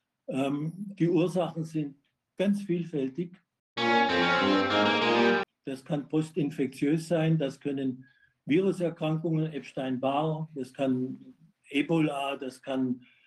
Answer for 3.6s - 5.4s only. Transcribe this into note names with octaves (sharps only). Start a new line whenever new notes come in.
A#2 C#4
F2 C4
C#4
C4
G2
G#2 A#3
A#3
A#2 G#3
G3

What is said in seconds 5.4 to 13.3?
Das kann postinfektiös sein, das können Viruserkrankungen, Epstein-Barr, das kann Ebola, das kann